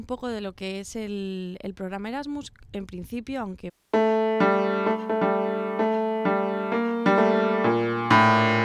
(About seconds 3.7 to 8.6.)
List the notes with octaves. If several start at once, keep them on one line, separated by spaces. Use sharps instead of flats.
A3
G3
A3
A3
G3
A3
G3
A#3
G3
A3
A#2
A2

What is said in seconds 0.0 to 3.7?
un poco de lo que es el, programa Erasmus, en principio, aunque